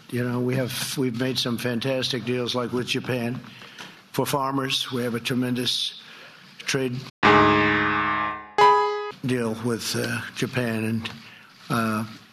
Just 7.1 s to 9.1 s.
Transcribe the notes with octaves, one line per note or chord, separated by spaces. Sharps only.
D2 G#2 G#4
G#4 B5